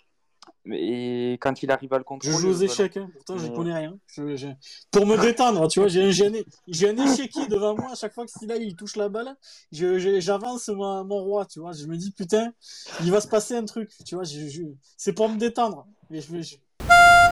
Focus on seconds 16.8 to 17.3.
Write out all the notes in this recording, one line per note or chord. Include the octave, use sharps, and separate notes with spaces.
F5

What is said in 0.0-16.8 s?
mais quand il arrive à le je contrôler. joue aux échecs. Hein. Pourtant, je connais rien. Je, je- Pour me détendre, tu vois, j'ai un, j'ai un, échiquier devant moi. À chaque fois que Stila il touche la balle, je, je- j'avance mon, mon roi, tu vois. Je me dis, putain, il va se passer un truc, tu vois. Je, je- c'est pour me détendre. Mais je, je-